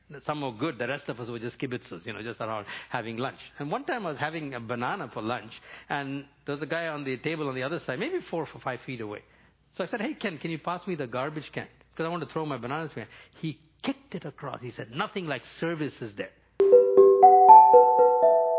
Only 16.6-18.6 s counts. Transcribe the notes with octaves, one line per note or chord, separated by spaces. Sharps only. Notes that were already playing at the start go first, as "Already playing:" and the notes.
Already playing: G4
B4
G4
F#5
A5
B4
B4
E5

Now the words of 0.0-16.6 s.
Some were good, the rest of us were just kibitzers, you know, just around having lunch. And one time I was having a banana for lunch, and there was a guy on the table on the other side, maybe four or five feet away. So I said, hey Ken, can you pass me the garbage can? Because I want to throw my bananas away. He kicked it across. He said, nothing like service is there.